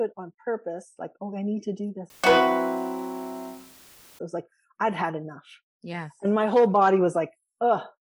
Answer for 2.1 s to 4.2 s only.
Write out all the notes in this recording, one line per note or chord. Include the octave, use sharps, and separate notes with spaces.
F#3 C4 E4 F#4 B4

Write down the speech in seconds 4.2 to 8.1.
I was like, I'd had enough. Yes. And my whole body was like, ugh,